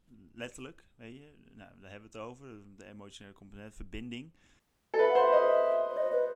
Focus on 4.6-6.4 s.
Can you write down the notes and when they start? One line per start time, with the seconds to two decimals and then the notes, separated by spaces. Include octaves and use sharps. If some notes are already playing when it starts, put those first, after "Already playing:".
4.94 A4
4.99 B4 E5
5.10 C5 F#5
5.21 E5
5.32 D#5
5.90 C5
5.97 D#5
6.12 B4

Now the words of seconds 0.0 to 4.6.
letterlijk, weet je. Nou, daar hebben we het over, de emotionele component, verbinding.